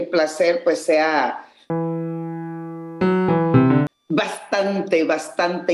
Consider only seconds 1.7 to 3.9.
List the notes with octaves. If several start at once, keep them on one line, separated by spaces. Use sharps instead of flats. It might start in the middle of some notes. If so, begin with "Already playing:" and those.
Already playing: E3
F#3
E3
C3
D3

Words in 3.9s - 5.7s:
bastante, bastante